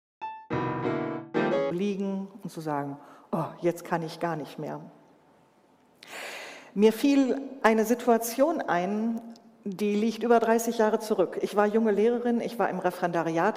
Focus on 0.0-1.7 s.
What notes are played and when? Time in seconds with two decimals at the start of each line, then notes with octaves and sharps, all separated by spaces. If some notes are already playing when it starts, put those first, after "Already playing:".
0.22 A5
0.50 C2 F2 B2 D#3
0.82 B2 D3 A#3 E4
1.34 D#3 F3 G3 A3 A#3 C4
1.50 E3 C#4 G#4 C#5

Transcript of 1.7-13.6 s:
liegen und zu sagen, oh, jetzt kann ich gar nicht mehr. Mir fiel eine Situation ein, die liegt über 30 Jahre zurück. Ich war junge Lehrerin, ich war im Referendariat